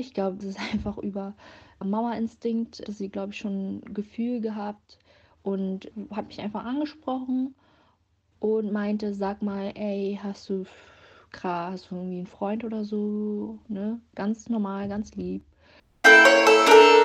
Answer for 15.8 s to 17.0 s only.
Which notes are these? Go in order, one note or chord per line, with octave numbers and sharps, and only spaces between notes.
A#3 E4 A4 G5
C#5
A4
D4 A4 A#4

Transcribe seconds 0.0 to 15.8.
Ich glaube, das ist einfach über Mauerinstinkt, dass sie, glaube ich, schon ein Gefühl gehabt und hat mich einfach angesprochen und meinte, sag mal, ey, hast du krass, hast du irgendwie einen Freund oder so, ne? Ganz normal, ganz lieb.